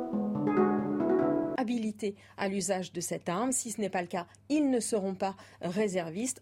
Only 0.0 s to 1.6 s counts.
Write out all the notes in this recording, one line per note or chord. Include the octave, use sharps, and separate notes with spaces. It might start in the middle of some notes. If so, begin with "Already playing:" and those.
Already playing: B3 E4
G#3
D3
G#4
G#3 F#4
D3
B3 E4
F#4
D3 E4